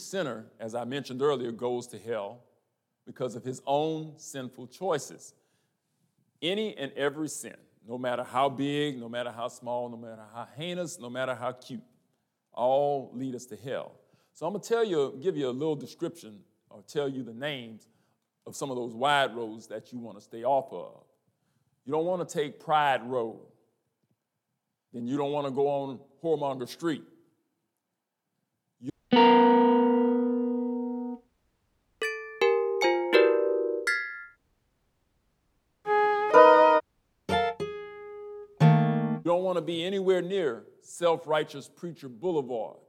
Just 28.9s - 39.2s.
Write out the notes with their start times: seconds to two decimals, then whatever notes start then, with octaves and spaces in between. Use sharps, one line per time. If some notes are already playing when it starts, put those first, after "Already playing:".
29.13 B3 A#4
32.02 A4 A6 D7
32.41 G4 A#4 G#5
32.81 F4 C5 G#5 C#7
33.13 E4 F#4 G4 A#4 B4 D5
33.87 F6 G#6 A6 B6 C7
35.88 G#4
36.33 D#4 A#4 B4 D#5
37.29 A4 A#4 D#5 F5 A5
37.60 G#4
38.60 D#3 A3 A#3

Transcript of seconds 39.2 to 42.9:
don't want to be anywhere near Self Righteous Preacher Boulevard.